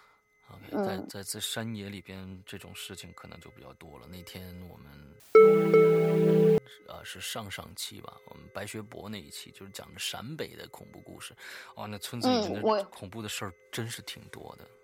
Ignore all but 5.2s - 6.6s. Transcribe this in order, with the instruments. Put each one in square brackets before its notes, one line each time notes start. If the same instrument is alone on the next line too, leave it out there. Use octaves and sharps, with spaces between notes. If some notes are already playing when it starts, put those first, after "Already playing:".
[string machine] E3 G3 [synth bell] A4
[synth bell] A4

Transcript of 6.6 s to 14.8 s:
呃是上上期吧，我们白学博那一期就是讲的陕北的恐怖故事。哦，那村子里面的恐怖的事儿真是挺多的